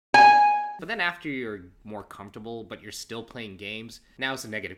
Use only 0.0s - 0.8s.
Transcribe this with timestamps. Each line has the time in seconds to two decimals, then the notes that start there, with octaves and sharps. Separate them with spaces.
0.14 G#5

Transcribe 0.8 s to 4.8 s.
But then after you're more comfortable but you're still playing games now it's a negative